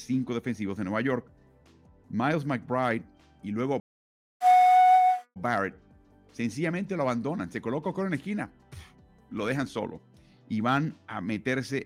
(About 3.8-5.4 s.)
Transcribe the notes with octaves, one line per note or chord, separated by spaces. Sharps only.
F#5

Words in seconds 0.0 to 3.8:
cinco defensivos de Nueva York. Miles McBride y luego